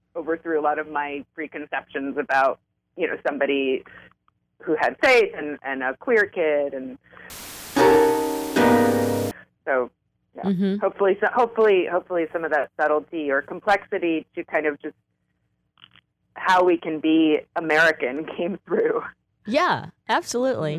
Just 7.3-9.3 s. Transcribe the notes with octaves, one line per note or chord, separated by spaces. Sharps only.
C#4 D#4 F#4 G4 A4 A#4
G#2 C#3 G3 A#3 B3 D#4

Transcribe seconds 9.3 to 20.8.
so yeah. Mhm. hopefully so, hopefully hopefully some of that subtlety or complexity to kind of just how we can be American came through. Yeah, absolutely.